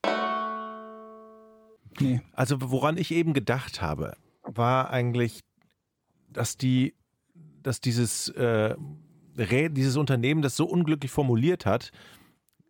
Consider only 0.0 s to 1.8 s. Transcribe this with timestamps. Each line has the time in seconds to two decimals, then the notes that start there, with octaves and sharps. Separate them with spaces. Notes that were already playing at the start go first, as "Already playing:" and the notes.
0.04 A3 F#4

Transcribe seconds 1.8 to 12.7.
Nee. Also woran ich eben gedacht habe, war eigentlich, dass die, dass dieses, äh, dieses Unternehmen das so unglücklich formuliert hat,